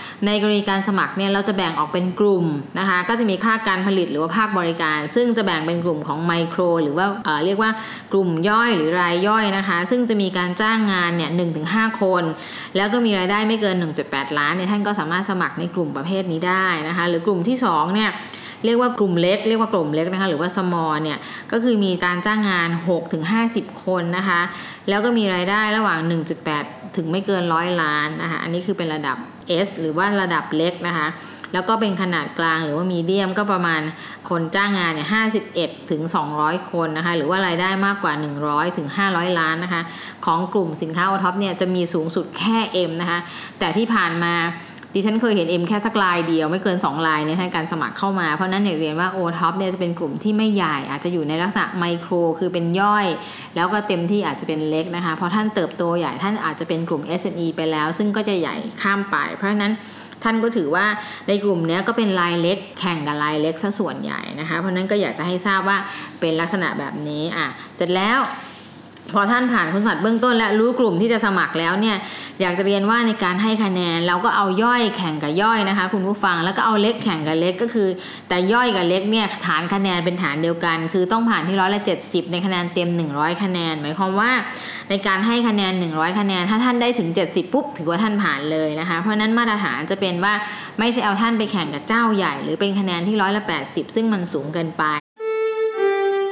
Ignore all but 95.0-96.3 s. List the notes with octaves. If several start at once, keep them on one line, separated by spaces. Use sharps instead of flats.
A4
G4